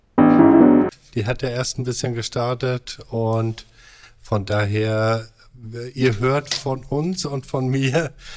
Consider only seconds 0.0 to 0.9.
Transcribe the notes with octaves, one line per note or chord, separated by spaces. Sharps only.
A1 B3 D4
G#2 C#4 E4
E4
F#3 B3 D4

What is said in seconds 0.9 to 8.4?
Die hat ja erst ein bisschen gestartet und von daher ihr hört von uns und von mir